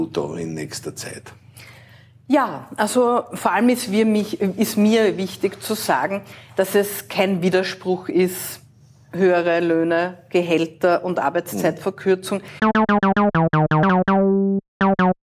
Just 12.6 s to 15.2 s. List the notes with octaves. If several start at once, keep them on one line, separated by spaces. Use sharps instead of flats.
A3
A3
G#3
G3
G#3
E3
D#3
D#3
G3
F#3
G3
G3
F#3